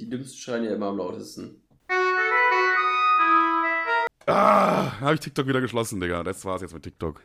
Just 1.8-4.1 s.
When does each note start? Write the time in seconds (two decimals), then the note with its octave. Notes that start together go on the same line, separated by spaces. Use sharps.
1.90 F#4
2.18 A4
2.31 B4
2.51 F#4
2.76 D#6
3.19 E4
3.63 E5
3.87 A#4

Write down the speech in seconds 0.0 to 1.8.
die dümmsten schreien ja immer am lautesten.